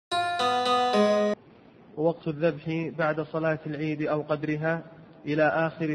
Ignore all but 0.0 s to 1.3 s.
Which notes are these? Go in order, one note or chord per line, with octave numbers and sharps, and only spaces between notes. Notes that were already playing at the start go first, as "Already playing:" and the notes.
F4
B3
B3
G#3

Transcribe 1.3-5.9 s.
ووقت الذبح بعد صلاة العيد أو قدرها إلى آخر